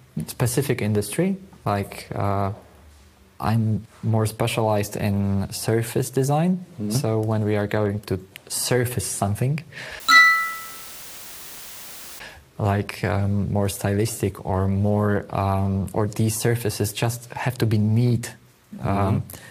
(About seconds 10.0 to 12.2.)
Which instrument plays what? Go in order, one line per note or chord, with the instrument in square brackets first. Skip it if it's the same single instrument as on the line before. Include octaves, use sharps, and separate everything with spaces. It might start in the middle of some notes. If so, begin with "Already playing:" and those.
[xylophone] E6 F6 B6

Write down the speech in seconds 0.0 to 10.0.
specific industry, like uh, I'm more specialized in surface design, so when we are going to surface something,